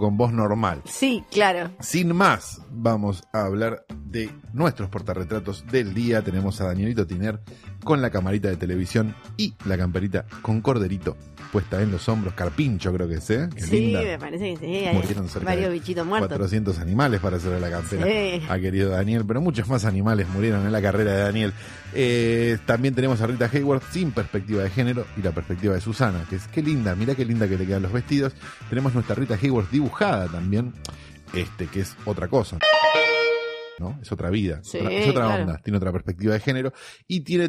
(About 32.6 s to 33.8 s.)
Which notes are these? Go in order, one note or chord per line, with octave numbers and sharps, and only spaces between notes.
D#5
A#5
D#5
A#4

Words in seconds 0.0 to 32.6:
con voz normal. Sí, claro. Sin más, vamos a hablar de nuestros portarretratos del día. Tenemos a Danielito Tiner con la camarita de televisión y la camperita con corderito puesta en los hombros. Carpincho creo que es, ¿eh? Qué sí, linda. me parece que sí. Murieron cerca varios bichitos muertos. 400 animales para hacerle la campera Sí. a querido Daniel, pero muchos más animales murieron en la carrera de Daniel. Eh, también tenemos a Rita Hayworth sin perspectiva de género y la perspectiva de Susana, que es qué linda, mira qué linda que le quedan los vestidos. Tenemos nuestra Rita Hayworth dibujada también. Este, que es otra cosa,